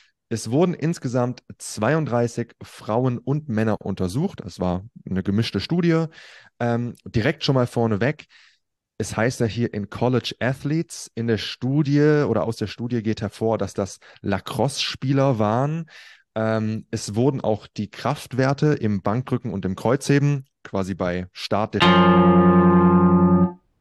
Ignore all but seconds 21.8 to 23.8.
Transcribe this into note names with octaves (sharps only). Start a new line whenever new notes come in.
F#2 F3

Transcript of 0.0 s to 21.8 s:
Es wurden insgesamt 32 Frauen und Männer untersucht. Es war eine gemischte Studie. Ähm, direkt schon mal vorneweg. Es heißt ja hier in College Athletes. In der Studie oder aus der Studie geht hervor, dass das Lacrosse-Spieler waren. Ähm, es wurden auch die Kraftwerte im Bankdrücken und im Kreuzheben quasi bei Start der